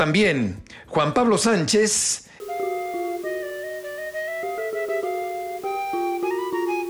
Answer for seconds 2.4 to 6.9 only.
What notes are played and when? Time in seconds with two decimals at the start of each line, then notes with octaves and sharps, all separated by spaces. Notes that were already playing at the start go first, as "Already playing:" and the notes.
Already playing: G4 G#4
2.48 F5
2.60 G4
2.63 F#4
2.94 F4
3.23 F#4 D#5
3.43 D5
3.63 D#5
3.83 D5
3.98 D#5
4.13 D#5
4.28 E5
4.43 G4 F5
4.58 A4 E5
4.73 G#4 E5
4.88 G4 E5
5.03 F#4 F5
5.63 G4 G5
5.93 F4
6.23 F#4 G#5
6.31 A#5
6.38 B5
6.53 F4 A#5
6.68 G#5